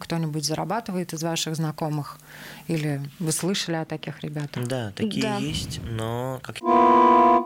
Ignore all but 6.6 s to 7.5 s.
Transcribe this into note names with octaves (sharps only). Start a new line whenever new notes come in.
A#3 B3 E4 F4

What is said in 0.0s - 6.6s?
кто-нибудь зарабатывает из ваших знакомых? Или вы слышали о таких ребятах? Да, такие да. есть, но, как